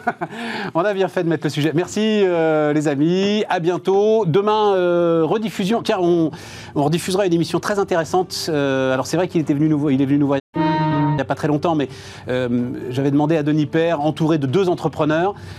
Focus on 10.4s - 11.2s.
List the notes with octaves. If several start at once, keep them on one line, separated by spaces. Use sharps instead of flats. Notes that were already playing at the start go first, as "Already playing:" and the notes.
E3 D#4
D#3
D3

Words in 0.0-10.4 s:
on a bien fait de mettre le sujet. Merci euh, les amis. À bientôt. Demain, euh, rediffusion. Tiens, on, on rediffusera une émission très intéressante. Euh, alors c'est vrai qu'il était venu nous, voir- il est venu nous voir il